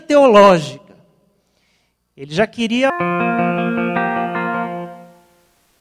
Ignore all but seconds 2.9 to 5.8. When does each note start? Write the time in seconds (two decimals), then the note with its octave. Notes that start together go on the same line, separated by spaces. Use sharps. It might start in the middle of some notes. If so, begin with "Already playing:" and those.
Already playing: F4
3.00 F3
3.20 A#3
3.39 F3
3.58 A#3
3.77 F3
3.96 A#3 G4
4.16 F3
4.35 A#3 F4
4.54 F3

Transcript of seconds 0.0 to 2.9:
teológica. Ele já queria